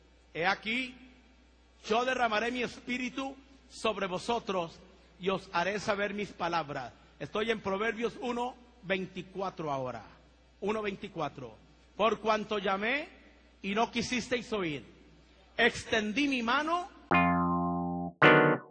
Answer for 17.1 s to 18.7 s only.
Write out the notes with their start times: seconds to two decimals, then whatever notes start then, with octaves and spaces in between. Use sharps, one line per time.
17.11 F2 F4
18.22 D3 D#3 F#3 B3 D4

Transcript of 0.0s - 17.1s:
He aquí, yo derramaré mi espíritu sobre vosotros y os haré saber mis palabras. Estoy en Proverbios 1.24 ahora. 1.24. Por cuanto llamé y no quisisteis oír, extendí mi mano